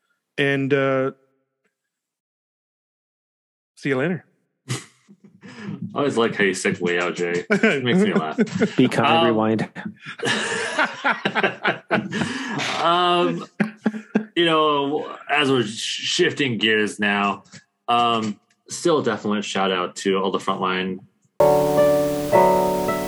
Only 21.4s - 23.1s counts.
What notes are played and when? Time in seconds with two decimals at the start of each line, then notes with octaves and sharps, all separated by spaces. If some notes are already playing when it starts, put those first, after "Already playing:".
Already playing: D3 F#3 C#4 C#5
21.77 D5
22.32 D3 F#3 B3 E5
22.88 E5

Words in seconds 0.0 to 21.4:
and uh see you later I always like how you segue out, Jay. It makes me laugh. Be kind, Um, rewind. um, you know, as we're shifting gears now, um, still definitely shout out to all the frontline,